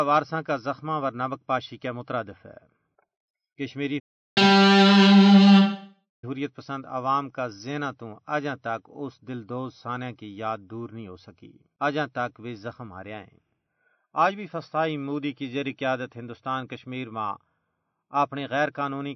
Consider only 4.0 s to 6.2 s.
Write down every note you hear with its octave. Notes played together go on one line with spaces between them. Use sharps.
G3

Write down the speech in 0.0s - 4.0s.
وارساں کا زخمہ ور نبک پاشی کے مترادف ہے۔ کشمیری